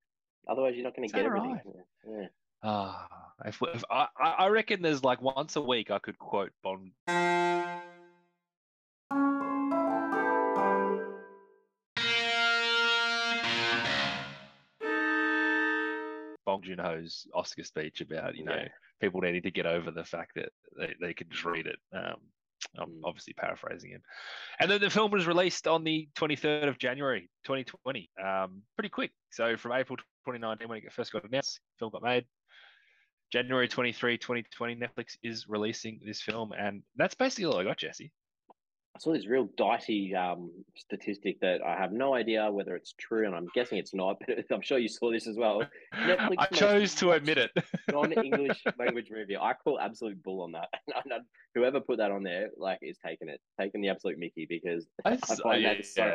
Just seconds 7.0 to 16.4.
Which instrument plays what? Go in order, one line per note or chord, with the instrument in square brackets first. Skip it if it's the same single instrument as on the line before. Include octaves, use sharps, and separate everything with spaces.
[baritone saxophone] F3
[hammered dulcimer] C#4
C5
E4
G5 A5
G4 A4 B4
G3 G4 B4
[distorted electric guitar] A#3
A#2
C#2
[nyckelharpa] D#4 A4